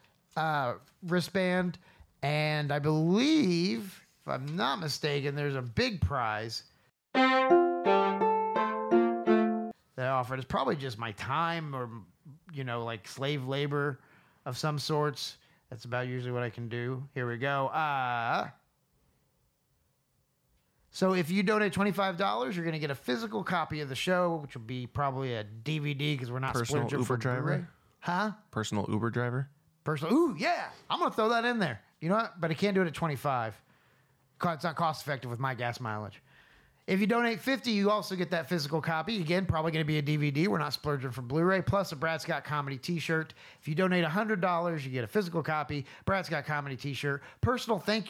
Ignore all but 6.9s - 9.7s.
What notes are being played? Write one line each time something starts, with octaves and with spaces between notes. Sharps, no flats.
C4 C5
F4
G3 A4
A4
A3 C5
A#3 F4
A3 F4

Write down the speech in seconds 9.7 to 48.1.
that I offered. It's probably just my time or, you know, like slave labor of some sorts. That's about usually what I can do. Here we go. Uh, so if you donate $25, you're going to get a physical copy of the show, which will be probably a DVD because we're not Personal Uber for driver? Blu-ray. Huh? Personal Uber driver. Personal. Ooh, yeah. I'm gonna throw that in there. You know what? But I can't do it at 25. Co- It's not cost effective with my gas mileage. If you donate 50, you also get that physical copy. Again, probably going to be a DVD. We're not splurging for Blu-ray, plus a Brad Scott Comedy T-shirt. If you donate $100, you get a physical copy, Brad Scott Comedy T-shirt, personal thank